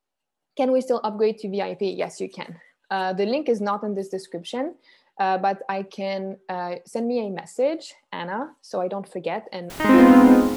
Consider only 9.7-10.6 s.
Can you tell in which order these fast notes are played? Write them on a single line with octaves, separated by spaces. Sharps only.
D#4 G#3 C4 F4 B3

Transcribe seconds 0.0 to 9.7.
Can we still upgrade to VIP? Yes, you can. Uh, the link is not in this description, uh, but I can uh, send me a message, Anna, so I don't forget, and